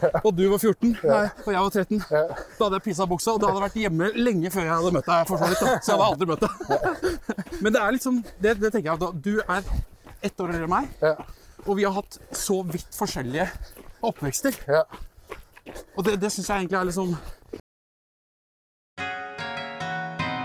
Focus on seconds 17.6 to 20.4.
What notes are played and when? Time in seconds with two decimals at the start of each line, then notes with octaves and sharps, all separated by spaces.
18.98 C#4 F#4 G#4
19.38 A#3 C#5
19.57 E5
19.80 E3 F#4
20.19 B2 C4 D#4 B4 C5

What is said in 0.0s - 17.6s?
og du var 14 nei, og jeg var 13. Ja. Da hadde jeg pissa buksa, og da hadde jeg vært hjemme lenge før jeg hadde møtt deg. for så vidt. da. Så jeg hadde aldri møtt deg. Men det er liksom, det, det tenker jeg da- Du er ett år eldre enn meg, Ja. og vi har hatt så vidt forskjellige oppvekster. Ja. Og det, det syns jeg egentlig er liksom